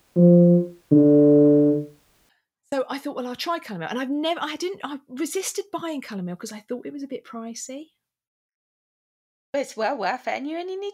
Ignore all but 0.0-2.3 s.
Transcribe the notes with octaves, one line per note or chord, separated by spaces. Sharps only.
F3
D3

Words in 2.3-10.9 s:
So I thought, well, I'll try Colour Mill, and I've never, I didn't, I resisted buying Colour Mill because I thought it was a bit pricey. It's well worth it, and you only need.